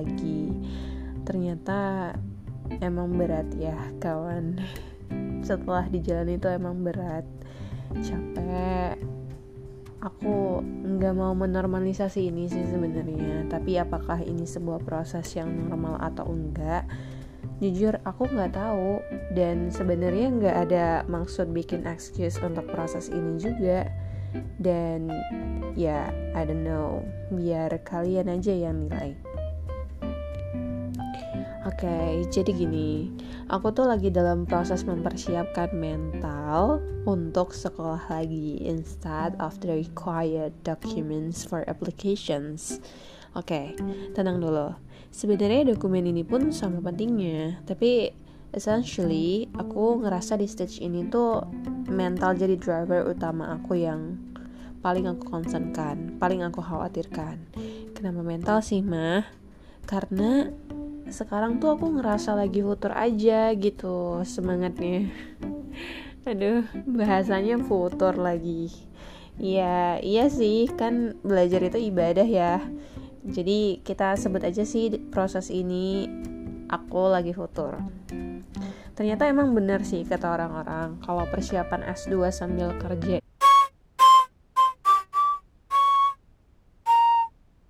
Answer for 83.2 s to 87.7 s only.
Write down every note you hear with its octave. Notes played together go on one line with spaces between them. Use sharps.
C#6
C6
C6
D6
D6
C#6
A#5